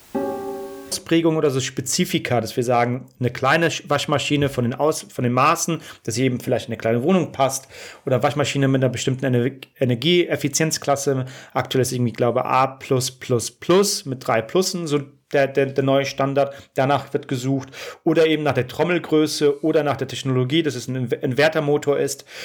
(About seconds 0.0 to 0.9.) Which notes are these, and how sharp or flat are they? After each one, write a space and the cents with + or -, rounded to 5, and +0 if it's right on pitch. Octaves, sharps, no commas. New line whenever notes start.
C#4 +0 G4 +0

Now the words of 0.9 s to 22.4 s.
Ausprägungen oder so Spezifika, dass wir sagen, eine kleine Waschmaschine von den, Aus, von den Maßen, dass sie eben vielleicht in eine kleine Wohnung passt oder Waschmaschine mit einer bestimmten Energieeffizienzklasse. Aktuell ist irgendwie, glaube A mit drei Plussen, so der, der, der neue Standard. Danach wird gesucht. Oder eben nach der Trommelgröße oder nach der Technologie, dass es ein Invertermotor ist.